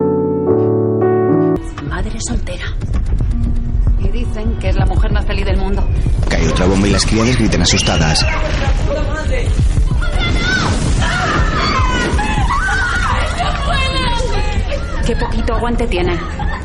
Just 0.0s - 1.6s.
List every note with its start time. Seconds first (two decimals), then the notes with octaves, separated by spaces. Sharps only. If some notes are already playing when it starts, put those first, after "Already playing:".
Already playing: F#2 D3 F#3 B3 A4
0.46 A2 A3 D4 F#4
1.01 F#4
1.29 E3 D4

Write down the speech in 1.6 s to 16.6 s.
Madre soltera. Y dicen que es la mujer más feliz del mundo. Cae otra bomba y las criadas gritan asustadas. Qué poquito aguante tienen.